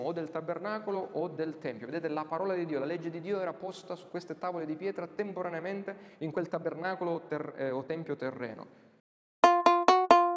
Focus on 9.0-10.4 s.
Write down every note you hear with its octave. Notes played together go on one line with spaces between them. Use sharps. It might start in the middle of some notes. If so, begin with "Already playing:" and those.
F4
F4
F#4
F4